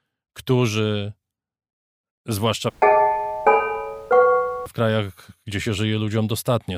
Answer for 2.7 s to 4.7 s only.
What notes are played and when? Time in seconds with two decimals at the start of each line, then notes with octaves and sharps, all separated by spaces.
2.82 G#4 D#5 F#5 A5
3.47 A4 C#5 G#5 B5
4.11 B4 F#5 C#6